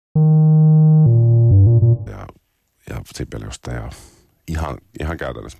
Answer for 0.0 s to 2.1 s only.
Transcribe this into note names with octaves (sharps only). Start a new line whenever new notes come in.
D#3
A#2
G2
A#2
A#2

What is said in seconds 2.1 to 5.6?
ja, ja Sibeliusta ja ihan, ihan käytännössä